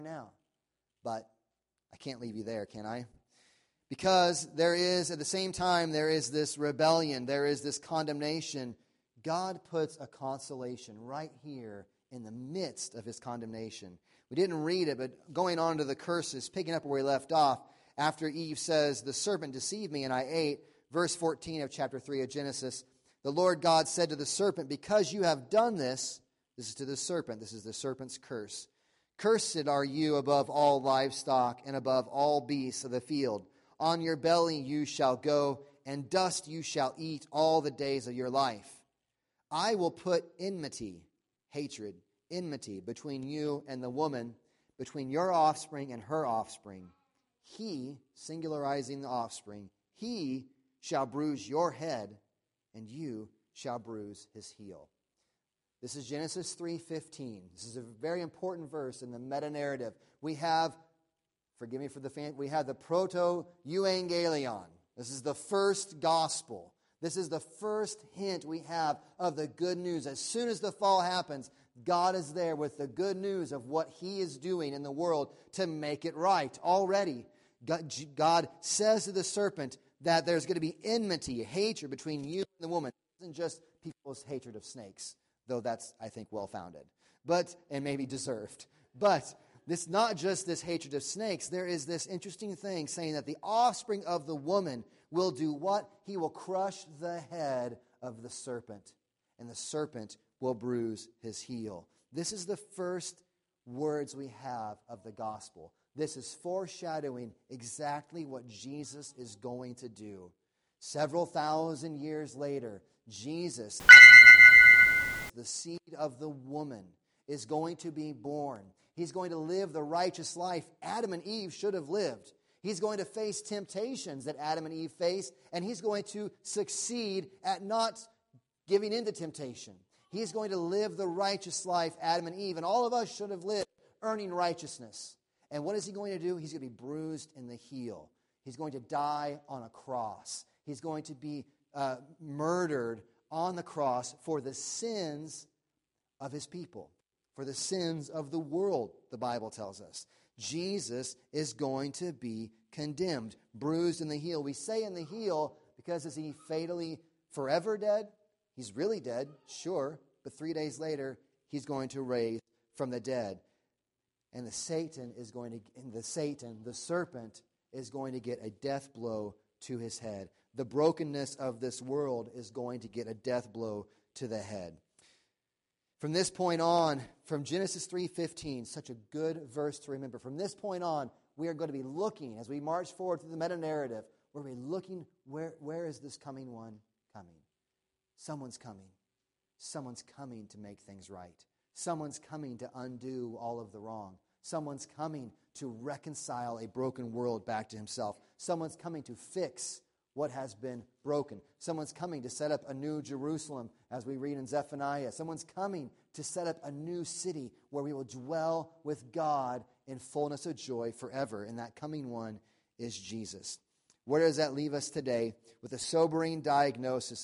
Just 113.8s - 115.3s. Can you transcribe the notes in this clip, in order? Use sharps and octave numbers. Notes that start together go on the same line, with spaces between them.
F#6 B6 C7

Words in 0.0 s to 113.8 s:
now. But I can't leave you there, can I? Because there is, at the same time, there is this rebellion, there is this condemnation. God puts a consolation right here in the midst of his condemnation. We didn't read it, but going on to the curses, picking up where we left off, after Eve says, The serpent deceived me and I ate, verse 14 of chapter 3 of Genesis, the Lord God said to the serpent, Because you have done this, this is to the serpent, this is the serpent's curse. Cursed are you above all livestock and above all beasts of the field. On your belly you shall go, and dust you shall eat all the days of your life. I will put enmity, hatred, enmity between you and the woman, between your offspring and her offspring. He, singularizing the offspring, he shall bruise your head and you shall bruise his heel. This is Genesis 3:15. This is a very important verse in the meta narrative. We have forgive me for the fan, we have the proto euangelion. This is the first gospel. This is the first hint we have of the good news. As soon as the fall happens, God is there with the good news of what He is doing in the world to make it right already. God, says to the serpent, that there's going to be enmity, hatred between you and the woman. It isn't just people's hatred of snakes, though that's, I think, well founded, but, and maybe deserved. But this not just this hatred of snakes, there is this interesting thing saying that the offspring of the woman will do what? He will crush the head of the serpent, and the serpent will bruise his heel. This is the first words we have of the gospel. This is foreshadowing exactly what Jesus is going to do. Several thousand years later, Jesus,